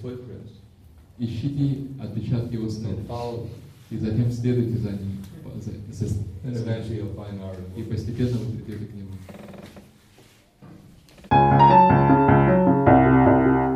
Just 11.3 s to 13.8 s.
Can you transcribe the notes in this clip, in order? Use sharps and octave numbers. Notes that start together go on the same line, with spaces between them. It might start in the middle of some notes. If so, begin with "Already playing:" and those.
C#2 G#5
C#2
A#5
F#3 A5
C#2
C#3
C#2
F#3
C#3
C2
C3
C2
C3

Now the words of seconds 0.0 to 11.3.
footprints Ищите отпечатки его стоп. И затем следуйте за ним. по- за- за- And eventually you'll find Narada И постепенно вы придете к нему.